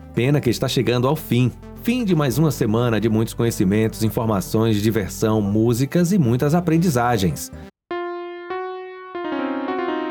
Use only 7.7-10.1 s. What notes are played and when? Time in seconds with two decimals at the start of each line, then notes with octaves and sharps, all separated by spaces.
7.91 F4
8.50 F#4
9.15 F4
9.24 D#4
9.32 C#4
9.39 C4
9.68 F#4
9.79 F4
9.88 D#4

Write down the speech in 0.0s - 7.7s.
Pena que está chegando ao fim. Fim de mais uma semana de muitos conhecimentos, informações, diversão, músicas e muitas aprendizagens.